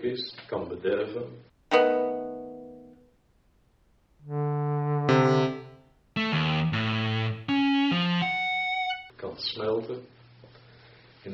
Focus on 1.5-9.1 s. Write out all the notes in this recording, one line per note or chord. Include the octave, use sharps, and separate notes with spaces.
D#3 A3 B3
D3
C3
A3
D#2
A2
C#4
F3
F#5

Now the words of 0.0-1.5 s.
is, kan bederven,